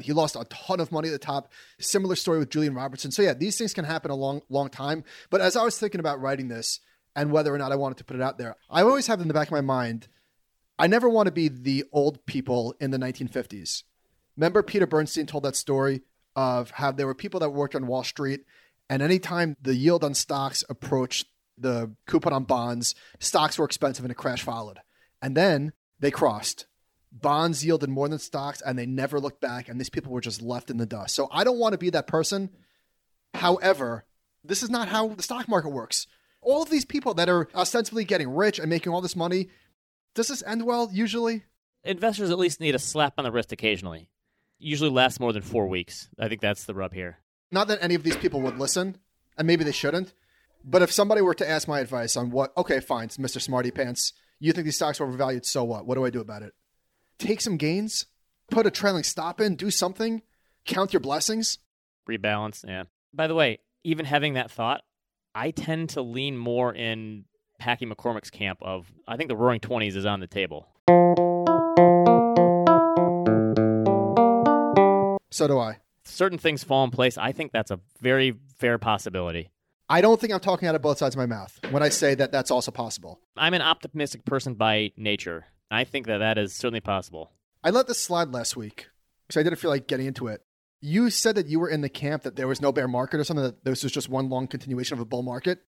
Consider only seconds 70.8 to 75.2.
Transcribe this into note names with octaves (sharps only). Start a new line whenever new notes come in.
F3
F3
E4
F3
A#3
F3
E4
F3
A2
A2
G3
A#3
D4
G3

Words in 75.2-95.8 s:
So do I. Certain things fall in place. I think that's a very fair possibility. I don't think I'm talking out of both sides of my mouth when I say that that's also possible. I'm an optimistic person by nature. I think that that is certainly possible. I let this slide last week because I didn't feel like getting into it you said that you were in the camp that there was no bear market or something, that this was just one long continuation of a bull market.